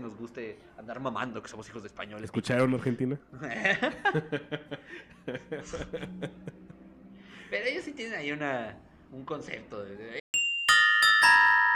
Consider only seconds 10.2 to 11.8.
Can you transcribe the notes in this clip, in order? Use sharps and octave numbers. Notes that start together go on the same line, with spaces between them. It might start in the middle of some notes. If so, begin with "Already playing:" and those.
F7
D#6 F6 A6 A#6 F#7 G7
E6 A6
A#5 B5 G#6 A#6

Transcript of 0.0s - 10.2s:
nos guste andar mamando que somos hijos de españoles. ¿Escucharon Argentina? Pero ellos sí tienen ahí una, un concepto. de-